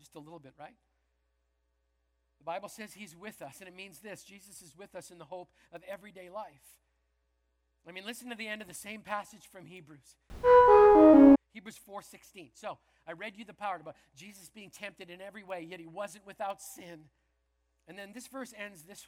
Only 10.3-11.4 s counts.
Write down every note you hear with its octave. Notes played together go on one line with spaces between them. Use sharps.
B4
G#4
D#4
C#4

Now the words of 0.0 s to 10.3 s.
just a little bit, right? The Bible says he's with us, and it means this Jesus is with us in the hope of everyday life. I mean, listen to the end of the same passage from Hebrews.